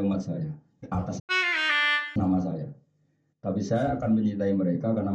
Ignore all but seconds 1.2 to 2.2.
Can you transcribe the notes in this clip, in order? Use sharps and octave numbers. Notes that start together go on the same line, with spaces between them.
F#4
F4
D#4
D4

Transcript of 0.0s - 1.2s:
umat saya atas